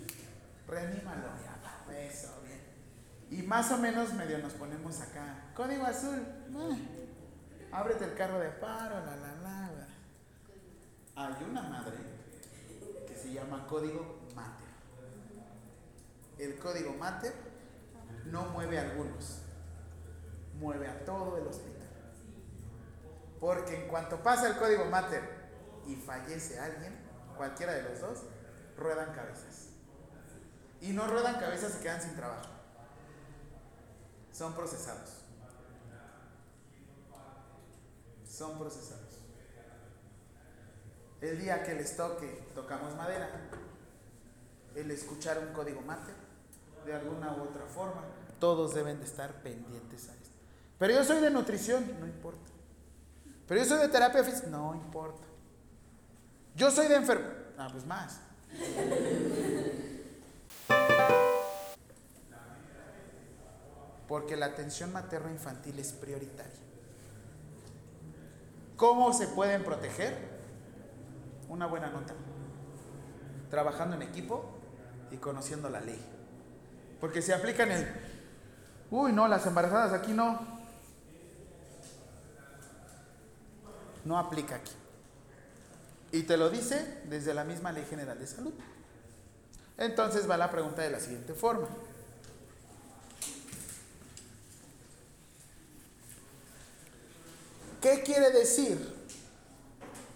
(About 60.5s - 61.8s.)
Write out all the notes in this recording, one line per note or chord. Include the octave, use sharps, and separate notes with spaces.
C4 D5
D5
C4
B4